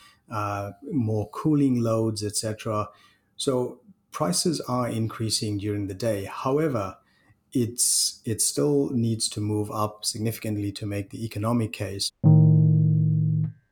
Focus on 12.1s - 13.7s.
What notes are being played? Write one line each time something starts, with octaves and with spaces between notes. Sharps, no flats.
A2 D#3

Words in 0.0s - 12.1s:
uh, more cooling loads, etc. So prices are increasing during the day. However, it's it still needs to move up significantly to make the economic case.